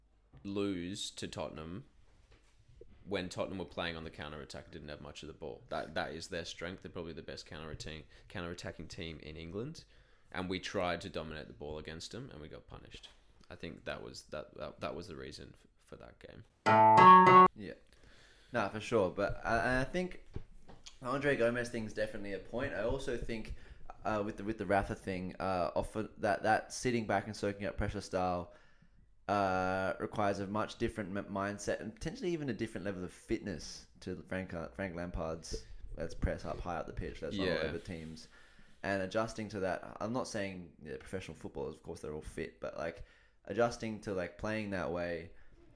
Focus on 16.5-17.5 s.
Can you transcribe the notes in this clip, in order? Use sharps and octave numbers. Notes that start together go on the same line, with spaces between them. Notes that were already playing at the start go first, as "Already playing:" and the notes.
A2
F#3
F#3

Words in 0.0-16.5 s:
lose to Tottenham. When Tottenham were playing on the counter attack, didn't have much of the ball. That that is their strength. They're probably the best counter attacking counter attacking team in England, and we tried to dominate the ball against them, and we got punished. I think that was that that, that was the reason for that game.